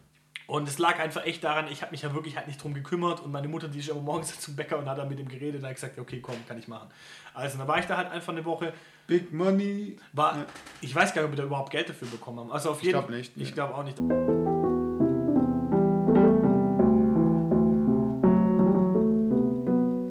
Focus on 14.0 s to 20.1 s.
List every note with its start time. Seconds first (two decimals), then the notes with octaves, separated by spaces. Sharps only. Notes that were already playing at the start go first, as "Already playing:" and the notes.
Already playing: E2
14.10 C5
14.28 E3 A4
14.46 G4
14.63 E2 F#4
15.00 C3 E4
15.28 D4
15.35 E2 C4
15.71 E3 G3
16.07 E2 A3
16.15 G3
16.23 A3
16.43 C3 G3
16.79 D2
17.16 E3
17.51 D2
17.87 C3
18.23 D2 F#3
18.59 E3 F#3
18.66 G3
18.74 F#3
18.95 D2 A3
19.31 C3 B3
19.67 F#3 B3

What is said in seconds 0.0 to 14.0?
Und es lag einfach echt daran, ich habe mich ja wirklich halt nicht drum gekümmert und meine Mutter, die ist immer morgens zum Bäcker und hat dann mit ihm geredet und hat gesagt, okay, komm, kann ich machen. Also dann war ich da halt einfach eine Woche, Big Money. war, Ja. ich weiß gar nicht, ob wir da überhaupt Geld dafür bekommen haben. Also auf jeden glaub nicht, nee. Ich glaube auch nicht.